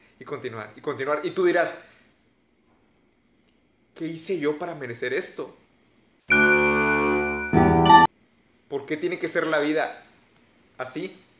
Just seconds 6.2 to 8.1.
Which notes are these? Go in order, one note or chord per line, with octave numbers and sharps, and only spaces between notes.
D2 F#6 D7
E2 G4
D5 A5 F#7